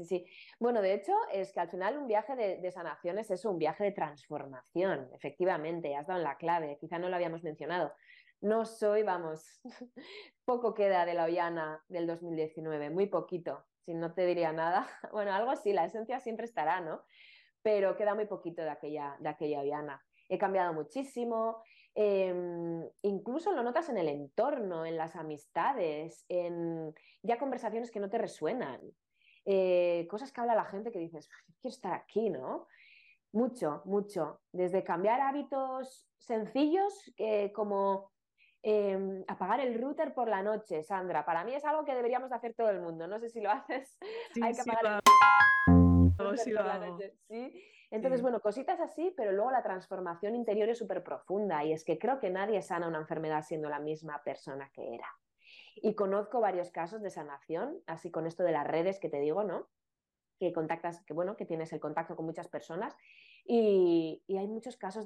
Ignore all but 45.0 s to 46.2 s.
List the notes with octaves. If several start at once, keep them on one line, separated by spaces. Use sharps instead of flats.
C6
G#5 B5 F6
G#6
F2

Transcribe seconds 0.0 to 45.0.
sí. Bueno, de hecho, es que al final un viaje de, de sanación es eso, un viaje de transformación, efectivamente, has dado en la clave, quizá no lo habíamos mencionado. No soy, vamos, poco queda de la Ollana del 2019, muy poquito, si no te diría nada. Bueno, algo así, la esencia siempre estará, ¿no? Pero queda muy poquito de aquella, de aquella Ollana. He cambiado muchísimo, em, incluso lo notas en el entorno, en las amistades, en ya conversaciones que no te resuenan, eh, cosas que habla la gente que dices, quiero estar aquí, ¿no? Mucho, mucho. Desde cambiar hábitos sencillos, como Em, apagar el router por la noche, Sandra. Para mí es algo que deberíamos hacer todo el mundo. No sé si lo haces. Hay que apagar